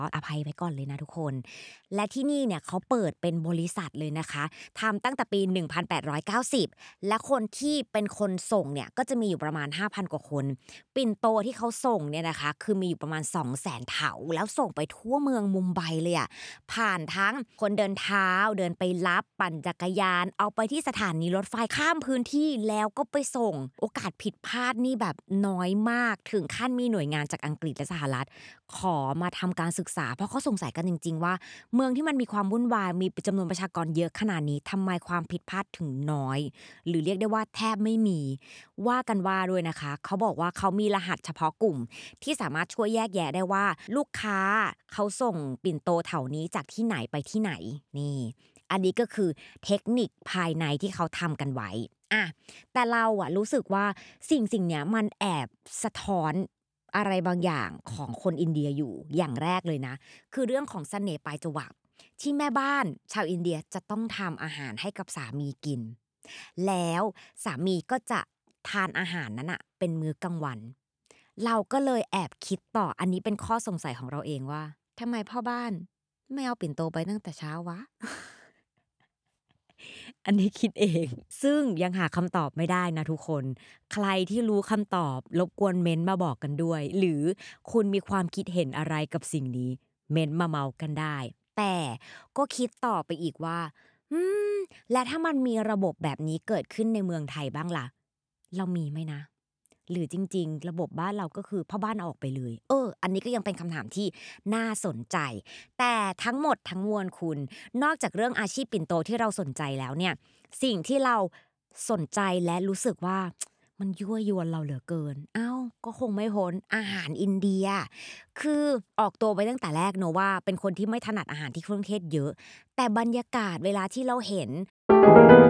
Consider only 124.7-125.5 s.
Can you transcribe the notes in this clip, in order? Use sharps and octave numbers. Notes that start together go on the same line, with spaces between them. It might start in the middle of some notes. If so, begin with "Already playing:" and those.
A3 G4
E3 G#3 G#4
A#3 A#4
E3 B3 B4